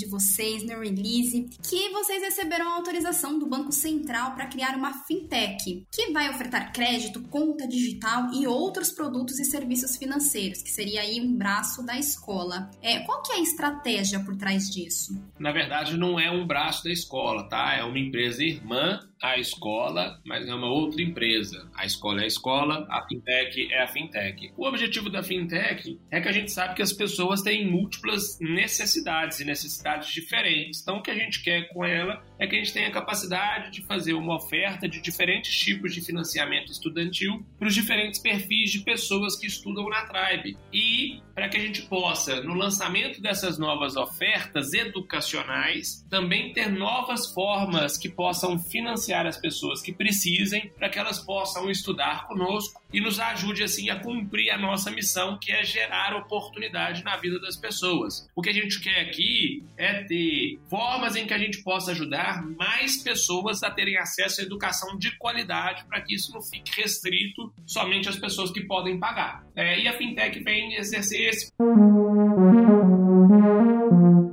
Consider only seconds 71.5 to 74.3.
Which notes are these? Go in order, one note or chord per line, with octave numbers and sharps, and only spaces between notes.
A#3
G#3
F#3
A#3
G#3
F#3
F#3
G#3
A#3
F3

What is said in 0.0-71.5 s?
de vocês no release, que vocês receberam autorização do Banco Central para criar uma fintech, que vai ofertar crédito, conta digital e outros produtos e serviços financeiros, que seria aí um braço da escola. É, qual que é a estratégia por trás disso? Na verdade, não é um braço da escola, tá? É uma empresa irmã a escola, mas é uma outra empresa. A escola é a escola, a fintech é a fintech. O objetivo da fintech é que a gente sabe que as pessoas têm múltiplas necessidades e necessidades diferentes. Então, o que a gente quer com ela é que a gente tenha a capacidade de fazer uma oferta de diferentes tipos de financiamento estudantil para os diferentes perfis de pessoas que estudam na Tribe. E para que a gente possa, no lançamento dessas novas ofertas educacionais, também ter novas formas que possam financiar as pessoas que precisem para que elas possam estudar conosco e nos ajude assim a cumprir a nossa missão, que é gerar oportunidade na vida das pessoas. O que a gente quer aqui é ter formas em que a gente possa ajudar mais pessoas a terem acesso à educação de qualidade para que isso não fique restrito somente às pessoas que podem pagar. É, e a fintech vem exercer esse